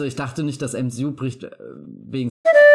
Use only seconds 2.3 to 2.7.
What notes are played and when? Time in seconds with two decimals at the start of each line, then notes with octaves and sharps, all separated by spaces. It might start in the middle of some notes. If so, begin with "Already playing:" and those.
2.46 E5
2.54 D5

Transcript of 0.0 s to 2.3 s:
ich dachte nicht, dass MCU bricht äh, wegen